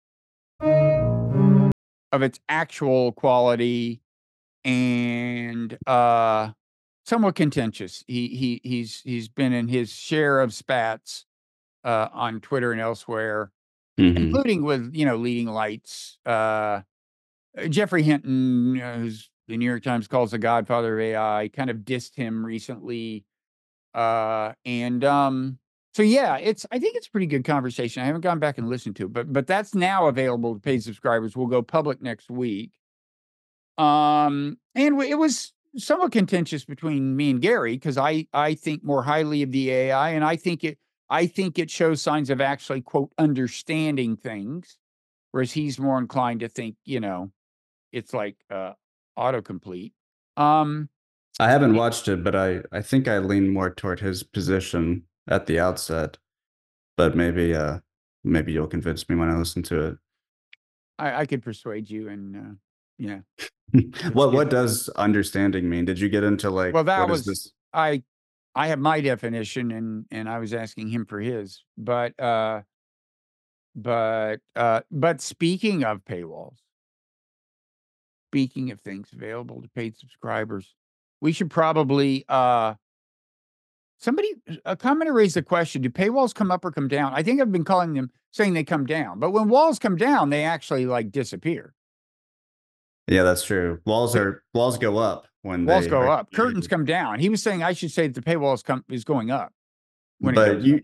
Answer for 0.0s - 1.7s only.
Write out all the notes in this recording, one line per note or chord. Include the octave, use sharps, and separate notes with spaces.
D3 D#4
A#1
C#3 G3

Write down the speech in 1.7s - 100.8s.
of its actual quality, and uh, somewhat contentious. He he he's he's been in his share of spats uh, on Twitter and elsewhere Mhm. including with you know leading lights. Uh, Geoffrey Hinton, uh, who's the New York Times calls the Godfather of AI, kind of dissed him recently, uh, and um, so yeah, it's I think it's a pretty good conversation. I haven't gone back and listened to it, but but that's now available to paid subscribers. We'll go public next week. Um, and it was somewhat contentious between me and Gary because I I think more highly of the AI, and I think it I think it shows signs of actually, quote, understanding things, whereas he's more inclined to think, you know, it's like uh, autocomplete. Um, I haven't watched it, but I, I think I lean more toward his position at the outset. But maybe uh maybe you'll convince me when I listen to I, I could persuade you, and uh, yeah, what what does understanding mean? Did you get into like Well, that what is was- this? I I have my definition, and and I was asking him for his, but uh, but uh, but speaking of paywalls, speaking of things available to paid subscribers, we should probably uh somebody a commenter raised the question do paywalls come up or come down i think i've been calling them saying they come down but when walls come down they actually like disappear Yeah, that's true. Walls are walls go up when walls they go are up curtains come down he was saying i should say that the paywalls come is going up But you up.